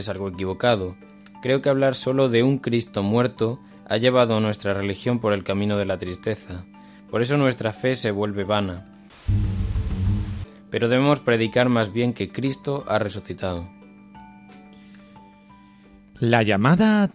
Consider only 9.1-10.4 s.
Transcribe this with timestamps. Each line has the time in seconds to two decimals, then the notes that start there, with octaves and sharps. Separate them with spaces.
9.28 G#2
9.44 F#2
9.59 F2
9.75 F2
9.90 F#2
10.06 G#2